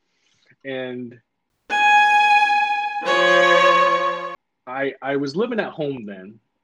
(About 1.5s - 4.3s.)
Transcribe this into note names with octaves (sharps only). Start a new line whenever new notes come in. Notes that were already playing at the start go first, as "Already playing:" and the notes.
G#5
F3 C#5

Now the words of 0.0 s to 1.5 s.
And